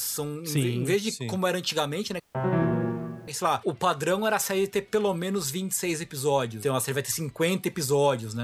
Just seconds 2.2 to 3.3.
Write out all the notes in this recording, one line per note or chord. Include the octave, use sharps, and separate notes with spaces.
C3
F#3
E3
A#2